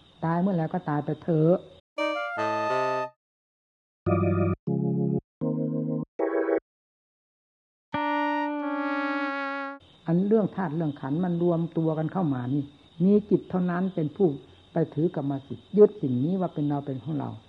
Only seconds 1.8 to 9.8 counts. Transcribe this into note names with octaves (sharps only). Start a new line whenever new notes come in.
D#4 D5
F5
A2 D#5 A5
C3
G2 E3 F#3 F4 D5 D#5
C#3 F3 G#3
D#3 A#3 C4
E4 G4 G#4 A#4 B4 C#5
D4 A#5
C#4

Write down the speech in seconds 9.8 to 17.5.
อันเรื่องธาตุเรื่องขันมันรวมตัวกันเข้ามานี่มีจิตเท่านั้นเป็นผู้ไปถือกรรมสิทธิ์ยึดสิ่งนี้ว่าเป็นเราเป็นของเรา